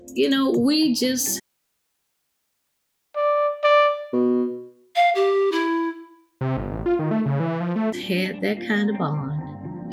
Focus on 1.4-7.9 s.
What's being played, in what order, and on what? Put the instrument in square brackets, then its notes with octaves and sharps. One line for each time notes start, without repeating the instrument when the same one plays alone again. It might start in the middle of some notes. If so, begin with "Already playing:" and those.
[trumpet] D5
D5
[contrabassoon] B2
[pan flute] F5
G4
E4
[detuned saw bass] C3
G1
A1
F4
D#3
A3
C#3
E3
F3
A3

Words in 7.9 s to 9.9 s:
had that kind of bond.